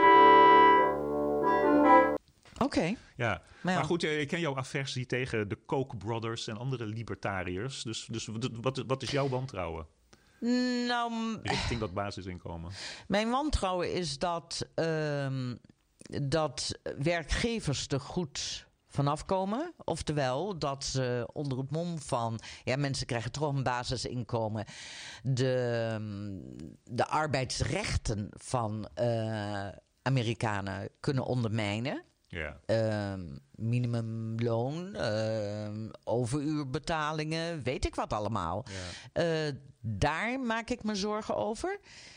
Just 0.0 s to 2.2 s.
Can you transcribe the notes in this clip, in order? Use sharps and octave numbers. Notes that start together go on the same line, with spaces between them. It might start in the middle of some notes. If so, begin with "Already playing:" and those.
Already playing: D3 E4 G4
D2
D2
D2
D3
D2 E4 G4
D4 F4
D2
C4 E4